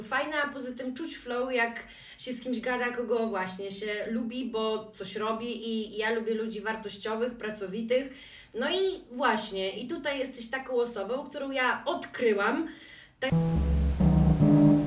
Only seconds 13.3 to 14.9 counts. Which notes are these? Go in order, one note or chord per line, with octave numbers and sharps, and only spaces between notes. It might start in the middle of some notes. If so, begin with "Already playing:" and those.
E3
C#2
C#2 D#3 E3 F#3
D3 D#3 G#3 D4